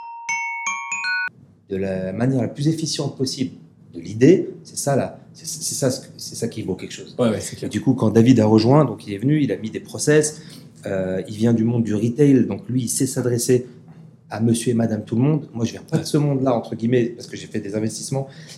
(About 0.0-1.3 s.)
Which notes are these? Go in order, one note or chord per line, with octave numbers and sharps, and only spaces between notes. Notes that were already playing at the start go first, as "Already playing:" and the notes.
Already playing: A#5
A#5 C#7
C#6 D7
D#7
F#6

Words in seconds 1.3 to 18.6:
de la manière la plus efficiente possible de l'idée, c'est ça là, c'est ça, c'est ça qui vaut quelque chose. Ouais, ouais, c'est Et clair. du coup, quand David a rejoint, donc il est venu, il a mis des process. euh, il vient du monde du retail, donc lui, il sait s'adresser à monsieur et madame tout le monde. Moi, je viens pas de ce monde-là, entre guillemets, parce que j'ai fait des investissements